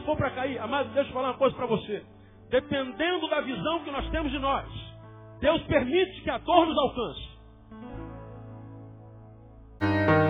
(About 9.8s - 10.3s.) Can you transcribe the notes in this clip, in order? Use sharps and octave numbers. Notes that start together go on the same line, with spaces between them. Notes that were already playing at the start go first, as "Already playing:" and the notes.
Already playing: G2 D#4
D#3